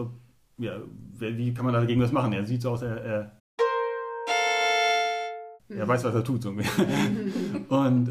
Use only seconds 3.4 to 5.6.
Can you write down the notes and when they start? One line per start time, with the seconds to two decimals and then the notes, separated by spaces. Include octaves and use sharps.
3.59 A#4 C5
4.27 A4 F5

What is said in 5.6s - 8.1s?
er weiß, was er tut. So und